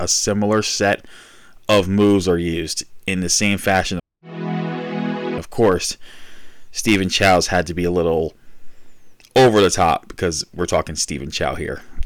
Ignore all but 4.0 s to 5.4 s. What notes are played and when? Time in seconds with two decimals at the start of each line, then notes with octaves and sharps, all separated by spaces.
4.21 E3 G#3 B3 F#4
4.63 G#4